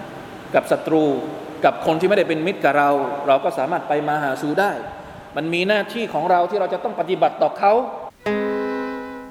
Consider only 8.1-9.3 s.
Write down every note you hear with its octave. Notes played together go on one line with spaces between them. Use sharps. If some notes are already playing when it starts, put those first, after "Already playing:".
G#3 C4 B4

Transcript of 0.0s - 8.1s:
กับศัตรูกับคนที่ไม่ได้เป็นมิตรกับเราเราก็สามารถไปมาหาสู่ได้มันมีหน้าที่ของเราที่เราจะต้องปฏิบัติต่อเขา